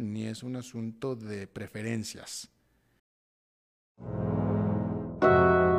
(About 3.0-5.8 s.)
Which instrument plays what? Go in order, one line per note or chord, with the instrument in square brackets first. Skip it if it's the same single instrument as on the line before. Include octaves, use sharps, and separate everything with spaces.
[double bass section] B1 E2 G#2
[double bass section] F2 G#2 C3 [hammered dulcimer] F#4 D#5 E5